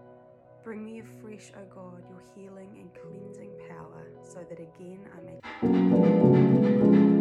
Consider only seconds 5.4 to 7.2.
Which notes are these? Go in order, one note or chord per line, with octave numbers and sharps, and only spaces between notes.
B2 F#3 A#3 C#4
F3 G#3 B3 D4
C#3 F#3 A3 C#4 F#4
B2 G#3 B3
F3 G#3 C#4 F4 A4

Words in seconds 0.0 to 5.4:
Bring me afresh, O God, your healing and cleansing power, so that again I may